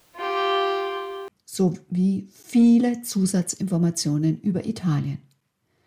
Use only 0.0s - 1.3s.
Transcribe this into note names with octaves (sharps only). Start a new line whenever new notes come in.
F4 G4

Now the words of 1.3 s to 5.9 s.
sowie viele Zusatzinformationen über Italien.